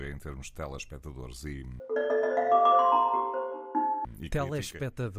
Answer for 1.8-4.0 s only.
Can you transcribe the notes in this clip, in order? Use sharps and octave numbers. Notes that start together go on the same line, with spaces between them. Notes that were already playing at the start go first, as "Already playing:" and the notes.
Already playing: C5
A4
D5
A4 D#5
D#5
C5
F5
G4 D6
D6
C5
C6
D#4 A#5
G4
C5
D#4
D#4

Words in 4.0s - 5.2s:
e crítica-